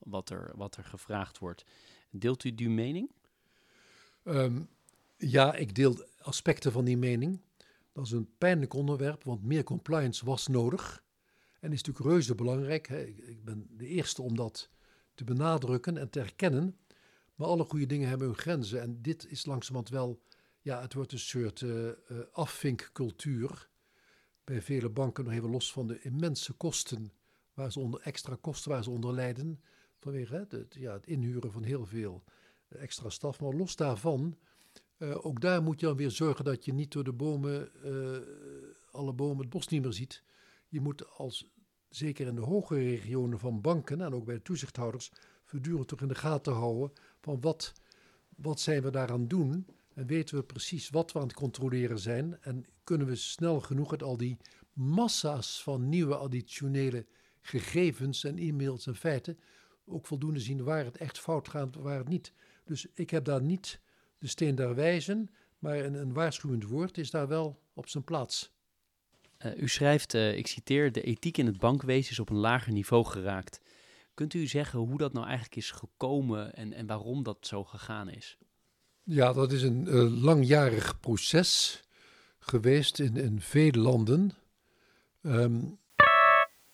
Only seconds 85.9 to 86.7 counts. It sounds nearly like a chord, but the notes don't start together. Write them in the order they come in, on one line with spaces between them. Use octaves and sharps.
D5 C#5 E5